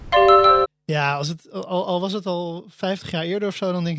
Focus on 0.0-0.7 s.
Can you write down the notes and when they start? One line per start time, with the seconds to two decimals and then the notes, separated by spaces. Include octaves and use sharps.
0.12 G4 D5 F5 C6
0.28 E6
0.44 C5 G5 E6